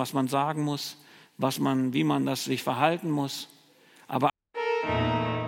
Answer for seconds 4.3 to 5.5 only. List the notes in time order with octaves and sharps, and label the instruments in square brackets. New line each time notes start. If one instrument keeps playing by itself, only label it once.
[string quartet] A4 A#4
E2 A#2 A3 D#4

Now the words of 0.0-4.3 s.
was man sagen muss, was man, wie man das sich verhalten muss. Aber